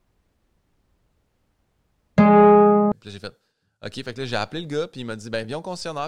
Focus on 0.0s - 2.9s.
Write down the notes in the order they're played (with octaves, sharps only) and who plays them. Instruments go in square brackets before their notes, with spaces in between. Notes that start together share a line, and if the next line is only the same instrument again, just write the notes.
[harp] G#3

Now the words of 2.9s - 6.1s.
Puis j'ai fait. OK, fait que là, j'ai appelé le gars, puis il m'a dit, ben, viens au concessionnaire.